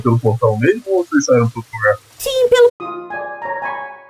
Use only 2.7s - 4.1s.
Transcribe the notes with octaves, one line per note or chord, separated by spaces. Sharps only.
F4 D#6
D5 G#5
C#5 A#5
G#5 B5 C#6